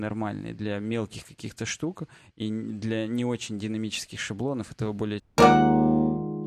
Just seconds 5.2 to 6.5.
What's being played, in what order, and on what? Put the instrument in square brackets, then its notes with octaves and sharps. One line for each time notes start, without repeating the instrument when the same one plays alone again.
[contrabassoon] D#2 [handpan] D#3 G#3 F4 [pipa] A#4 D5 F#5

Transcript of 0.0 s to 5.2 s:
нормальные для мелких каких-то штук, и для не очень динамических шаблонов этого более